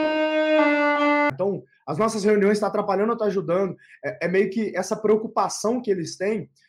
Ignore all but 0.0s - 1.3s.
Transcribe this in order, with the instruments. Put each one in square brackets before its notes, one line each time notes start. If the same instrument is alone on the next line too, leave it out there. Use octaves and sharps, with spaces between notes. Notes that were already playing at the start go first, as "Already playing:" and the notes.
Already playing: [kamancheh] D#4
D4
D4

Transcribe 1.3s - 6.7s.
Então, as nossas reuniões estão tá atrapalhando ou estão tá ajudando. É, é meio que essa preocupação que eles têm